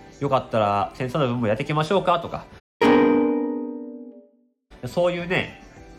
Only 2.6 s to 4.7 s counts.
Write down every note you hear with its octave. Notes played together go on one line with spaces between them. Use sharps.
B3 C4 D4 G#4 A#4